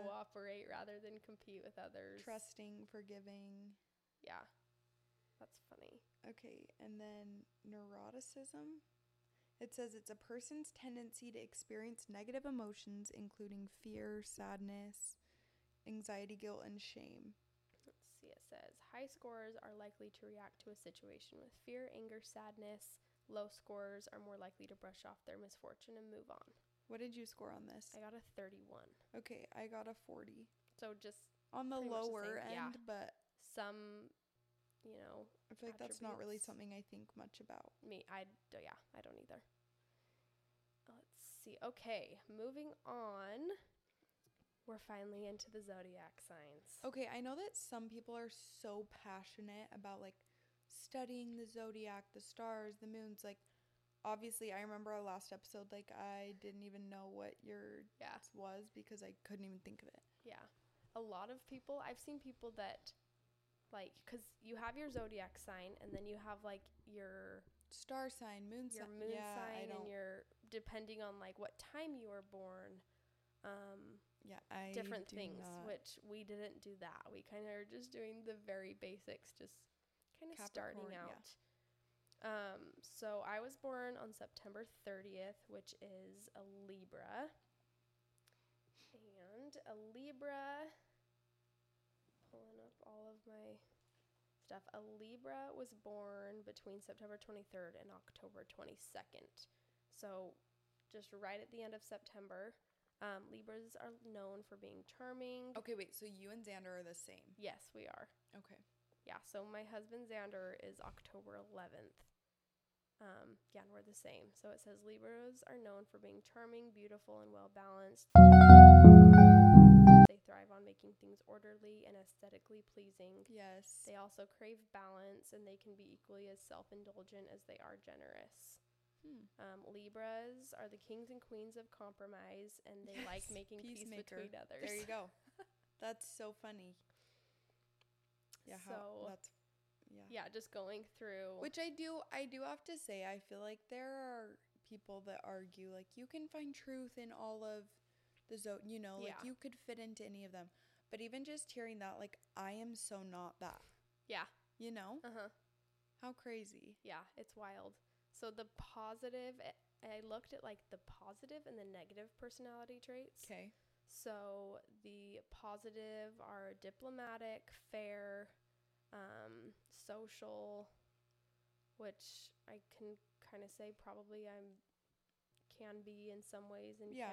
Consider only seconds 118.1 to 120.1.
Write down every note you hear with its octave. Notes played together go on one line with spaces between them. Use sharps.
E2 B2 F#3 F5
F#5
F5
E2 B2 F#3 F#5
G#2 F3 G#3
F#5
G#2 F3 G#3 G5
C#2 C3 D#3 G3
C3 D#3 G3 G5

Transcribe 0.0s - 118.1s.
Cooperate rather than compete with others. trusting, forgiving. Yeah, that's funny. Okay, and then neuroticism. It says it's a person's tendency to experience negative emotions, including fear, sadness, anxiety, guilt, and shame. Let's see, it says high scorers are likely to react to a situation with fear, anger, sadness, Low scorers are more likely to brush off their misfortune and move on. What did you score on this? I got a 31. Okay, I got a 40. So just On the much the lower end, yeah. but some, you know, I feel like that's not really something I think much about. me, I, d- yeah, I don't either. Let's see. Okay, moving on. We're finally into the zodiac signs. Okay, I know that some people are so passionate about like studying the zodiac, the stars, the moons. Like, obviously, I remember our last episode, like, I didn't even know what your Yeah. was because I couldn't even think of it. Yeah. A lot of people, I've seen people that, like, because you have your zodiac sign and then you have, like, your Star sign, moon your moon yeah, sign and your, depending on, like, what time you were born, um, yeah, I different things, not. which we didn't do that. We kind of are just doing the very basics, just kind of starting out. yeah. Um, so I was born on September 30th, which is a Libra. And a Libra, pulling up all of my stuff. A Libra was born between September 23rd and October 22nd. So just right at the end of September. Um, Libras are known for being charming. Okay, wait. So you and Xander are the same. Yes, we are. Okay. Yeah, so my husband Xander is October 11th. Um, yeah, and we're the same. So it says Libras are known for being charming, beautiful, and well balanced.